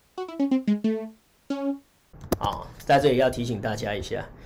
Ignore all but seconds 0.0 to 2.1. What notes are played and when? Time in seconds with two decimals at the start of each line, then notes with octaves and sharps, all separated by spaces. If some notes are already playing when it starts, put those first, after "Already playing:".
0.18 F#4
0.28 E4
0.39 C#4
0.51 C4
0.68 G#3
0.84 A3
1.50 C#4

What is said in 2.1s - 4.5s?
啊，在这里要提醒大家一下。